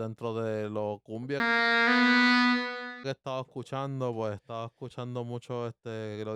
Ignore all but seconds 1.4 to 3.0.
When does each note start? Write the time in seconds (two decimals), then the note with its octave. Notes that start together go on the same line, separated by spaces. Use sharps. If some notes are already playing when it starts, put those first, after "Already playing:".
Already playing: A#3
1.88 B3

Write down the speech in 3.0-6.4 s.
que estaba escuchando, pues estaba escuchando mucho, este, lo